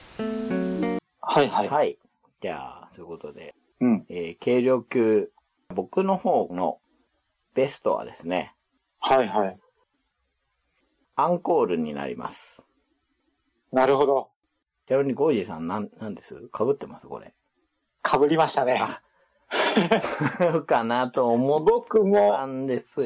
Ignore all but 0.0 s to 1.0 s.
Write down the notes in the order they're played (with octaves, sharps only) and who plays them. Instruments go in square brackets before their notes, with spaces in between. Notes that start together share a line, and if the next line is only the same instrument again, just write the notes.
[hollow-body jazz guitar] A3 [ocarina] B3
[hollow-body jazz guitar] F#3 [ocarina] C4
[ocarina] D#4
[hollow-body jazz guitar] A#3 [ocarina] D4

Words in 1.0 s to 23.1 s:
はい、はい。はい。じゃあ、そういうことで、うん。えー軽量級僕の方のベストはですね、はいはい。アンコールになります。なるほど。ちなみにゴージーさんなん、なんです？被ってます？これ。被りましたね。あそうかなと思っ僕たもんですよね。